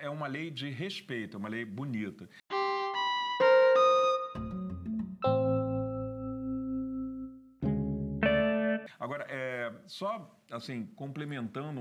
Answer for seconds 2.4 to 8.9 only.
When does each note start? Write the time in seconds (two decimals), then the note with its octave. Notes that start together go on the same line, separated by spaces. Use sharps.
2.51 G4 C6
2.94 B5
3.40 A#4 C5
3.75 D#6
4.35 D1
4.51 F#3
4.70 F2
4.86 A3
4.99 F#3
5.22 A1 C4 E6
7.62 D2 C#3 G#3
8.23 A3 D5